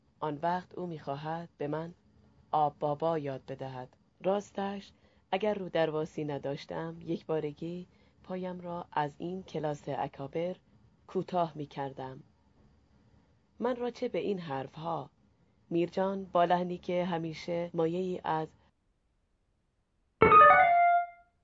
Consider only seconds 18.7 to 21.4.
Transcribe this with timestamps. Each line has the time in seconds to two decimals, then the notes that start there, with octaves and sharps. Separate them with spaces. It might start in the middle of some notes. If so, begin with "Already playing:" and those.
20.22 A4
20.32 D#6
20.41 D5
20.50 F#5
20.59 F5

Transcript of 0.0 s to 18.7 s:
آن وقت او می‌خواهد به من آب بابا یاد بدهد. راستش اگر رو درواسی نداشتم یک بارگی پایم را از این کلاس اکابر کوتاه می کردم. من را چه به این حرف ها میرجان با لحنی که همیشه مایه از